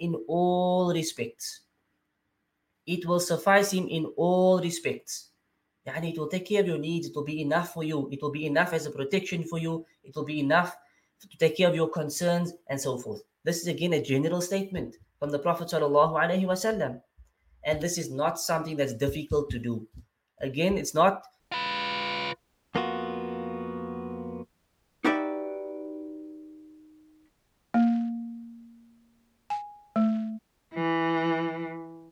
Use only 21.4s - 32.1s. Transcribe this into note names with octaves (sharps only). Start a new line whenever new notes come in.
F4 B4
F2 A#3 B3 F4 F#4
D#4 F#4 G4 B4 D5 E5
A#3
G#5
A3
E3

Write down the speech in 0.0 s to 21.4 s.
in all respects. It will suffice him in all respects. Yani it will take care of your needs, it will be enough for you, it will be enough as a protection for you, it will be enough to take care of your concerns and so forth. This is again a general statement from the Prophet sallallahu alaihi wasallam, and this is not something that's difficult to do. Again, it's not